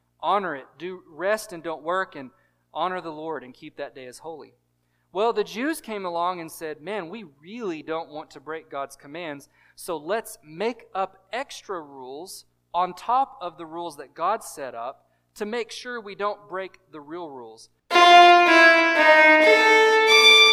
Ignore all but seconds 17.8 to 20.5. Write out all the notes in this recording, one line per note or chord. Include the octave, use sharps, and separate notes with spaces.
F4
E4
D#4
A4
D6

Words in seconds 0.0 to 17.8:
Honor it. Do rest and don't work and honor the Lord and keep that day as holy. Well, the Jews came along and said, Man, we really don't want to break God's commands, so let's make up extra rules on top of the rules that God set up to make sure we don't break the real rules.